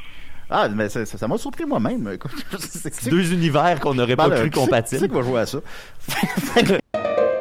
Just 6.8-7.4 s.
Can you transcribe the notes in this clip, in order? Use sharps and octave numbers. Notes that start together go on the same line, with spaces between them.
D#5
D5
C5